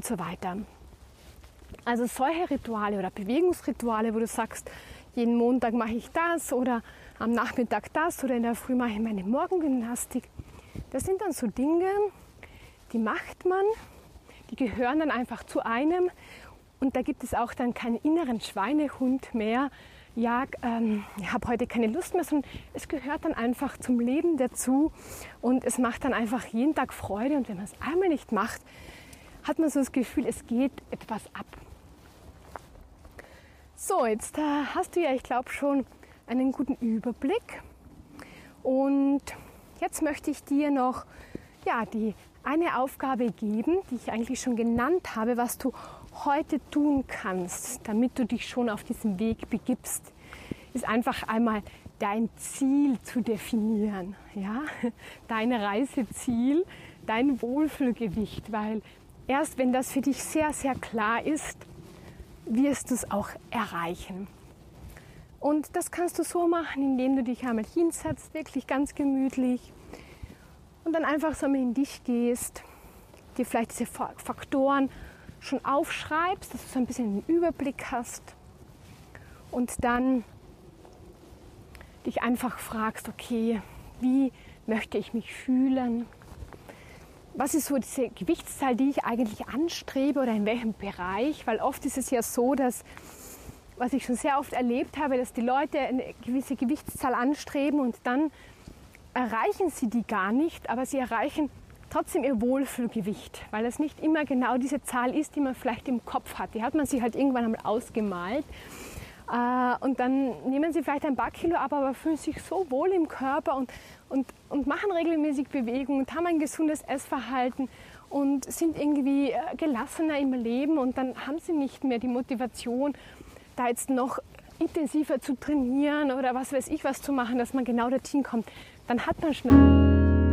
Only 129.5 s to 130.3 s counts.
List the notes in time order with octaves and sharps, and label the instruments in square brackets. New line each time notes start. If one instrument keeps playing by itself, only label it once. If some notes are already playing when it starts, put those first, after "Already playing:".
Already playing: [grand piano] E2 B2 G#3 D#4 [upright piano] C#4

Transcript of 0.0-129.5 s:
so weiter. Also solche Rituale oder Bewegungsrituale, wo du sagst, jeden Montag mache ich das oder am Nachmittag das oder in der Früh mache ich meine Morgengymnastik. Das sind dann so Dinge, die macht man, die gehören dann einfach zu einem und da gibt es auch dann keinen inneren Schweinehund mehr. Ja, ähm, ich habe heute keine Lust mehr, sondern es gehört dann einfach zum Leben dazu und es macht dann einfach jeden Tag Freude. Und wenn man es einmal nicht macht, hat man so das Gefühl, es geht etwas ab. So, jetzt äh, hast du ja, ich glaube, schon einen guten Überblick. Und jetzt möchte ich dir noch ja, die eine Aufgabe geben, die ich eigentlich schon genannt habe, was du heute tun kannst, damit du dich schon auf diesem Weg begibst, ist einfach einmal dein Ziel zu definieren, ja, dein Reiseziel, dein Wohlfühlgewicht, weil erst wenn das für dich sehr, sehr klar ist, wirst du es auch erreichen. Und das kannst du so machen, indem du dich einmal hinsetzt, wirklich ganz gemütlich und dann einfach so mal in dich gehst, dir vielleicht diese Faktoren schon aufschreibst, dass du so ein bisschen einen Überblick hast und dann dich einfach fragst, okay, wie möchte ich mich fühlen? Was ist so diese Gewichtszahl, die ich eigentlich anstrebe oder in welchem Bereich? Weil oft ist es ja so, dass, was ich schon sehr oft erlebt habe, dass die Leute eine gewisse Gewichtszahl anstreben und dann erreichen sie die gar nicht, aber sie erreichen trotzdem ihr Wohlfühlgewicht, weil es nicht immer genau diese Zahl ist, die man vielleicht im Kopf hat. Die hat man sich halt irgendwann einmal ausgemalt. Äh, und dann nehmen sie vielleicht ein paar Kilo ab, aber fühlen sich so wohl im Körper und, und, und machen regelmäßig Bewegung und haben ein gesundes Essverhalten und sind irgendwie äh, gelassener im Leben und dann haben sie nicht mehr die Motivation, da jetzt noch intensiver zu trainieren oder was weiß ich was zu machen, dass man genau dorthin kommt dann hat man schon